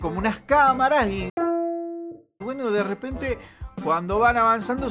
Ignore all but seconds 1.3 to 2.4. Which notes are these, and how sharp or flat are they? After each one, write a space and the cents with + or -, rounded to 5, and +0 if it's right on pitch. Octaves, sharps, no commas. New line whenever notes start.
E4 +45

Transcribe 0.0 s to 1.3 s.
como unas cámaras y